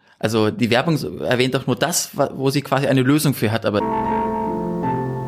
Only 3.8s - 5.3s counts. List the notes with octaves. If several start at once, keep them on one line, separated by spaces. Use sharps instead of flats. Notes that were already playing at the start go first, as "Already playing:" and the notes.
Already playing: C2 A3 A#5
A5
A#5
A3 A5
F3
C3 A5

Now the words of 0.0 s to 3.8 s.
Also die Werbung erwähnt doch nur das, wo sie quasi eine Lösung für hat, aber